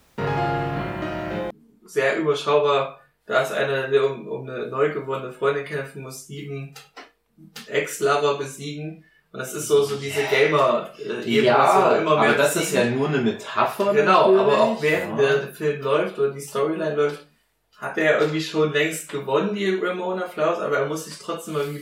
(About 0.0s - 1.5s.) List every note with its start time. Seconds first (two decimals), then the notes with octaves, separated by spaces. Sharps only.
0.18 G#1 F#2 C#3 G#3 A#4 A#5
0.27 G#4 G#5
0.37 F4 F5
0.75 A#1 G#2 F#3
1.02 D#4 D#5
1.30 F3 G#3 C5